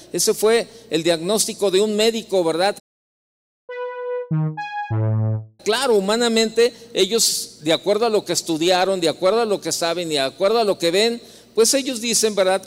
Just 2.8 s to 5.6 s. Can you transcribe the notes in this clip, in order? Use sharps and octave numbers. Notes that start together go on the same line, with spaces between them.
B4
D#3
G#5
A2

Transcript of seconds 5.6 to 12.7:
Claro, humanamente ellos, de acuerdo a lo que estudiaron, de acuerdo a lo que saben y de acuerdo a lo que ven, pues ellos dicen, ¿verdad?